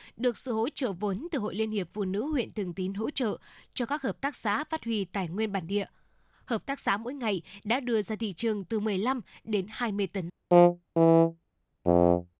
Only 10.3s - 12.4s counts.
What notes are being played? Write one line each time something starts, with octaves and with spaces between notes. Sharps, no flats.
F3
E3
F2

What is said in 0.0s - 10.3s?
được sự hỗ trợ vốn từ Hội Liên hiệp Phụ nữ huyện Thường Tín hỗ trợ cho các hợp tác xã phát huy tài nguyên bản địa. Hợp tác xã mỗi ngày đã đưa ra thị trường từ 15 đến 20 tấn